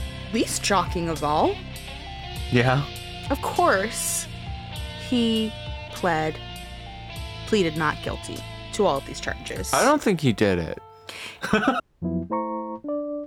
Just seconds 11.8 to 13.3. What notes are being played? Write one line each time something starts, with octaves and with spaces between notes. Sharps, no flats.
F2 F3 F#3 B3 E4
A3 E4 C5 A#5 C#6
D4 D5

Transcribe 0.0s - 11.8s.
least shocking of all. Yeah. Of course, he pled, pleaded not guilty to all of these charges. I don't think he did it.